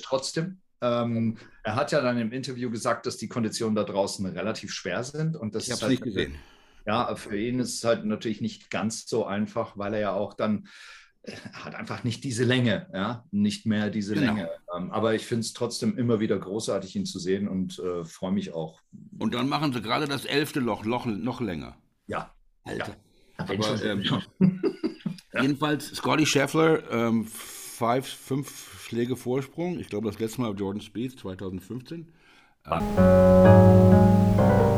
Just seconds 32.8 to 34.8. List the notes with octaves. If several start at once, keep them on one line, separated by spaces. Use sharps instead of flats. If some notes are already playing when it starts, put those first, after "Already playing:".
Already playing: G#3 G#4
F#2
G#2 G#4
G#3
C2 C5
B4
A#4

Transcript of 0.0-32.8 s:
trotzdem. Ähm, er hat ja dann im Interview gesagt, dass die Konditionen da draußen relativ schwer sind. Und das ich habe halt, nicht gesehen. Ja, für ihn ist es halt natürlich nicht ganz so einfach, weil er ja auch dann hat einfach nicht diese Länge, ja, nicht mehr diese genau. Länge. Ähm, aber ich finde es trotzdem immer wieder großartig, ihn zu sehen und äh, freue mich auch. Und dann machen sie gerade das elfte Loch, Loch noch länger. Ja. Alter. Ja. Aber, ähm, ja. Jedenfalls Scotty Scheffler, ähm, five, fünf Schläge Vorsprung. Ich glaube, das letzte Mal Jordan Speed 2015. War